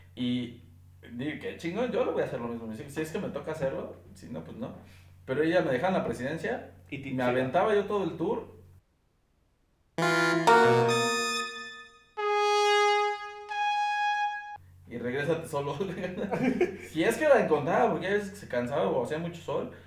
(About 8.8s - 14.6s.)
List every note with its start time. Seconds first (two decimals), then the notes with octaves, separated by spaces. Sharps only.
9.98 E3 F4
10.47 A#3 F#4
10.65 B2
10.89 D#6 A6
12.20 G#4
13.50 G#5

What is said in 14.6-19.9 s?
y regrésate solo. si es que la encontraba, porque a veces se cansaba o hacía mucho sol